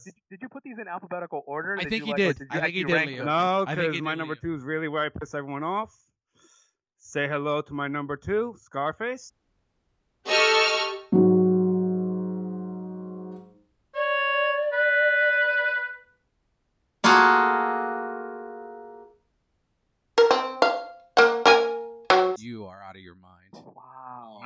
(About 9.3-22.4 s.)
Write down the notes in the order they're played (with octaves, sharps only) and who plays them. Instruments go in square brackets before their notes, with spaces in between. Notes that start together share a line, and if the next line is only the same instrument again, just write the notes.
[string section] G4 A4 D#5 C#6 E6 F6
[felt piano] G#2 F#3
[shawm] C#5 [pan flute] D5
[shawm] B4
[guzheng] A#3 F4 F#4 G#4 A4
[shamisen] A#4
C4
F5
A#3 F#5
A#3 A#4 G#5
F#3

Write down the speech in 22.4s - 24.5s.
You are out of your mind. Wow.